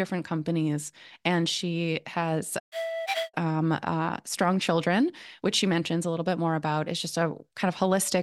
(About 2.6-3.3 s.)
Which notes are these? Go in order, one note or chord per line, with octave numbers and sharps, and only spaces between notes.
E5
G5
E5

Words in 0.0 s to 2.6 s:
different companies, and she has